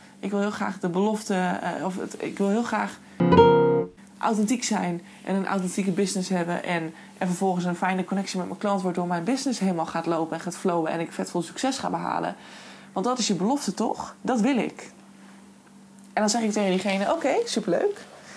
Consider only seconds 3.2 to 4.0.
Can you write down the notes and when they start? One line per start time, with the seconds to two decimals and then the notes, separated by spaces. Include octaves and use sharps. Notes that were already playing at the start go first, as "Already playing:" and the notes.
Already playing: C#3 F3 B3
3.32 B4
3.37 A#4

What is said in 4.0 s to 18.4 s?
authentiek zijn en een authentieke business hebben. En, en vervolgens een fijne connectie met mijn klant, waardoor mijn business helemaal gaat lopen en gaat flowen en ik vet veel succes ga behalen. Want dat is je belofte toch? Dat wil ik. En dan zeg ik tegen diegene: Oké, superleuk.